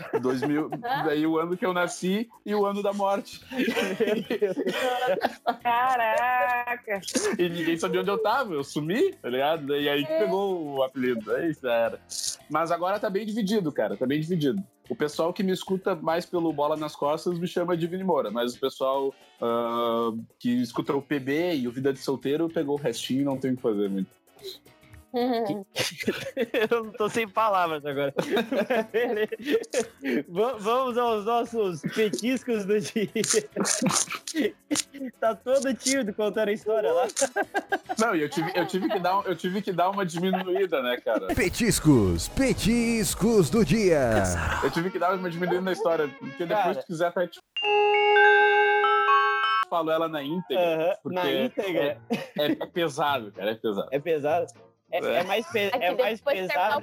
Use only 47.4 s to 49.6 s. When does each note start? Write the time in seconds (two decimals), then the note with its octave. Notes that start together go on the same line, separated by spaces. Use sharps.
47.57 F7
47.64 G#4 E7
47.94 C#7
48.16 G6
48.24 G#6
48.53 G6
48.84 E6
49.08 C#6
49.14 E6
49.43 E6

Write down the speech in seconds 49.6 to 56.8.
falo ela na íntegra. Uh -huh, na íntegra? É, é, é pesado, cara, é pesado. É pesado. É, é, mais, pe é mais pesado.